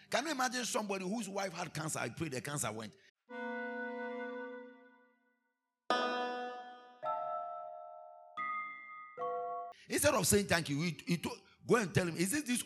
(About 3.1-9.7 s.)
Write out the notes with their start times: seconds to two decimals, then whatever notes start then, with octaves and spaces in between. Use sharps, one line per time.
3.30 A#3 C4 B4 F#6
5.90 B3
7.03 D#5 F5 F#5 A5 E6
8.37 D#6 B6 C7
9.17 B4 F5 C#6